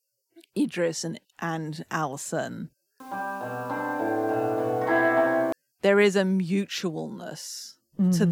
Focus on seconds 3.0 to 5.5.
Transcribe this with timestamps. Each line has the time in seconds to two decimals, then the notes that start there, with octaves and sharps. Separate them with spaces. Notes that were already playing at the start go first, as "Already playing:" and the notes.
Already playing: C4
3.11 G3
3.41 B2
3.69 C4 D4
3.99 A2
4.29 B2
4.58 B2
4.81 F#4
4.87 C3 E4
5.17 C3